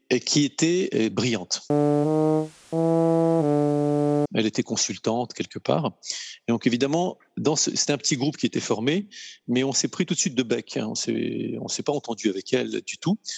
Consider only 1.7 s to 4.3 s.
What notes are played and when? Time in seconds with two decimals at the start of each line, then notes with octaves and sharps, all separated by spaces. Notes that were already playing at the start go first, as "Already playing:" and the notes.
Already playing: D3
2.05 D#3
2.73 E3
3.42 D3